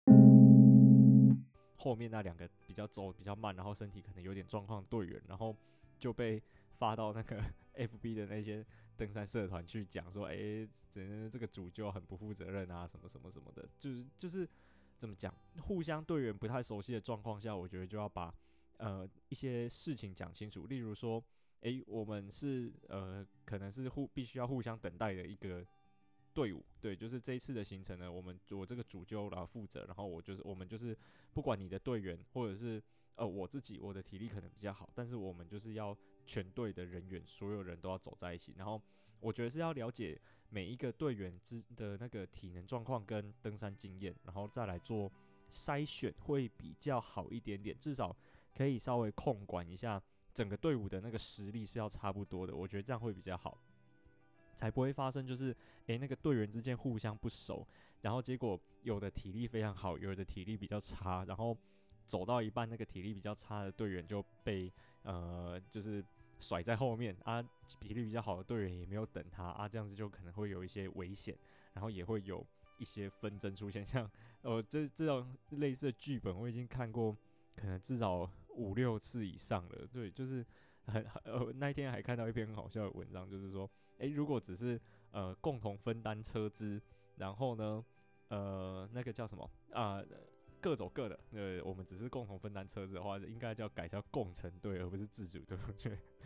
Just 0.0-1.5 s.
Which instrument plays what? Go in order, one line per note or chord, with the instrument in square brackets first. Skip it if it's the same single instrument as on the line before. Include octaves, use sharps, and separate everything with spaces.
[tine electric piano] C3 G#3 A3 C4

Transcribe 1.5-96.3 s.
后面那两个比较走比较慢，然后身体可能有点状况队员，然后就被发到那个 FB 的那些 登山社团去讲说，哎，这这个主就很不负责任啊，什么什么什么的，就是就是怎么讲，互相队员不太熟悉的状况下，我觉得就要把。呃，一些事情讲清楚，例如说，诶，我们是呃，可能是互必须要互相等待的一个队伍，对，就是这一次的行程呢，我们我这个主揪来负责，然后我就是我们就是不管你的队员或者是呃我自己，我的体力可能比较好，但是我们就是要全队的人员，所有人都要走在一起，然后我觉得是要了解每一个队员之的那个体能状况跟登山经验，然后再来做筛选会比较好一点点，至少可以稍微控管一下整个队伍的那个实力是要差不多的，我觉得这样会比较好。才不会发生，就是诶、那个队员之间互相不熟，然后结果有的体力非常好，有的体力比较差，然后走到一半，那个体力比较差的队员就被呃，就是甩在后面啊，体力比较好的队员也没有等他啊，这样子就可能会有一些危险，然后也会有一些纷争出现， 像呃，这这种类似的剧本我已经看过，可能至少五六次以上了，对，就是。很呃，那一天还看到一篇很好笑的文章，就是说，诶、如果只是呃共同分担车资，然后呢，呃，那个叫什么啊、各走各的，呃，我们只是共同分担车资的话，应该叫改叫共成队，而不是自主队，我觉得